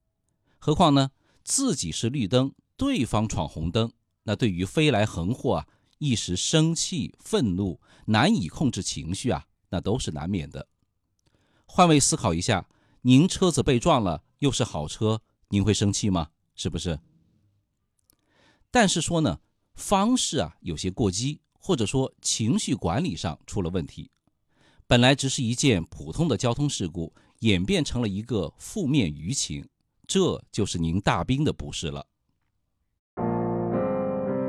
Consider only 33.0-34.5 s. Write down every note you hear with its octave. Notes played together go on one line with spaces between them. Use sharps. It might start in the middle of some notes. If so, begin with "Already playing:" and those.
A#1 G#2 F3 A#3 F4
G2 D3 G#3 C4 G4
C3 G3 C4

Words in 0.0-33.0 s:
何况呢，自己是绿灯，对方闯红灯。那对于飞来横祸啊，一时生气、愤怒，难以控制情绪啊，那都是难免的。换位思考一下，您车子被撞了，又是好车，您会生气吗？是不是？但是说呢，方式啊有些过激，或者说情绪管理上出了问题。本来只是一件普通的交通事故，演变成了一个负面舆情，这就是您大兵的不是了。